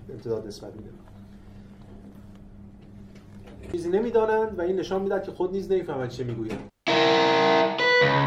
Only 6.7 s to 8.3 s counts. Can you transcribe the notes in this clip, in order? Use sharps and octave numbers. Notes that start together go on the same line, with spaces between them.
E4 A#4
B4
C#2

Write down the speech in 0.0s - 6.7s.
امتداد نسبت میده. چیزی نمی‌دانند و این نشان میده که خود نیز نمی‌فهمن چه می‌گویند.